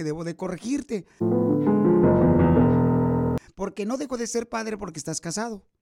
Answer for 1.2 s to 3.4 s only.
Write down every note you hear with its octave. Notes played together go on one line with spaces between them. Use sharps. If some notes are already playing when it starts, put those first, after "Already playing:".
Already playing: A2 F3
B3
D3
G#3
F3
F#1
E2
E2
E1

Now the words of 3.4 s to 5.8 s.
Porque no dejo de ser padre porque estás casado.